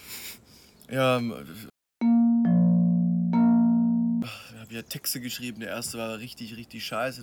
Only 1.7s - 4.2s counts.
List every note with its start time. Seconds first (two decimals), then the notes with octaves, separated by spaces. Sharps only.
2.01 A#3
2.45 F3
3.34 A#3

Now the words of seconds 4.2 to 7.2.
habe ja Texte geschrieben. Der erste war richtig, richtig scheiße.